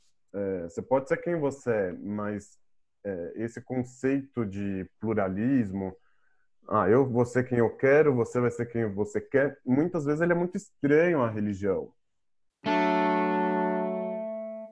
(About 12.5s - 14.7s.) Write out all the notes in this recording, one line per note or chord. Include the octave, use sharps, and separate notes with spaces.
F#3 A3 D4